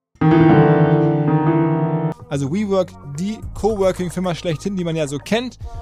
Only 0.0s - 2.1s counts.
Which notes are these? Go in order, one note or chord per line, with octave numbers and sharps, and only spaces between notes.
D#3
E3
D#3
D3
D#3
E3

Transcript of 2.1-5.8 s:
Also WeWork, die Coworking-Firma schlechthin, die man ja so kennt.